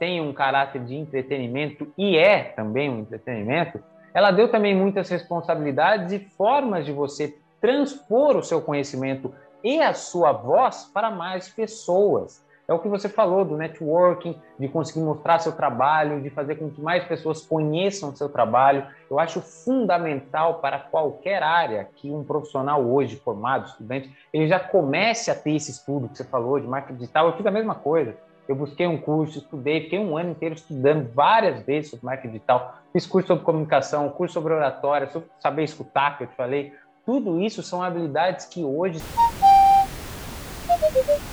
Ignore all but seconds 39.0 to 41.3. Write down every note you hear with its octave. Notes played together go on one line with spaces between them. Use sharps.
A#5
G5
F5
D#5
C5
D5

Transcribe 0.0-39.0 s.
tenham um caráter de entretenimento e é também um entretenimento, ela deu também muitas responsabilidades e formas de você transpor o seu conhecimento e a sua voz para mais pessoas. É o que você falou do networking, de conseguir mostrar seu trabalho, de fazer com que mais pessoas conheçam seu trabalho. Eu acho fundamental para qualquer área que um profissional hoje formado, estudante, ele já comece a ter esse estudo que você falou de marketing digital. Eu fiz a mesma coisa. Eu busquei um curso, estudei, fiquei um ano inteiro estudando várias vezes sobre marketing digital. Fiz curso sobre comunicação, curso sobre oratória, sobre saber escutar, que eu te falei. Tudo isso são habilidades que hoje